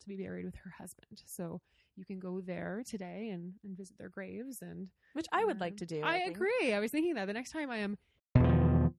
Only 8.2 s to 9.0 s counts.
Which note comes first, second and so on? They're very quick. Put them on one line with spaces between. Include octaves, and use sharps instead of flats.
B2 E2 F3 D#3